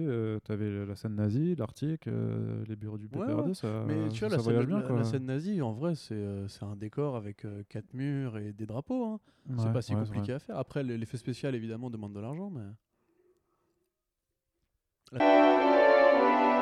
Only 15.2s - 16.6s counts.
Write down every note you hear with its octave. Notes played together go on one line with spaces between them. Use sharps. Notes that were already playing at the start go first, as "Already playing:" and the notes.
Already playing: D4 F#4 B4 E5 G5
C#4 F4 A4 D5
B3 D4 G4 B4 E5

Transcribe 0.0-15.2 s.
euh, t'avais la scène nazie, l'Arctique, euh, les bureaux du PPRD, ouais. ça, Mais tu vois, ça la, scène, bien. la- la scène nazie, en vrai, c'est euh, un décor avec euh, quatre murs et des drapeaux. hein. c'est pas si compliqué à faire. Après, l'effet spécial, évidemment, demande de l'argent, mais. Là,